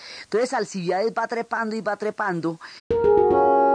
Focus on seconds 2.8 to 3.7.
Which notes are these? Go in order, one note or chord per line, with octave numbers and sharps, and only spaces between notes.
A#4
G#4
F#4
C#4 F4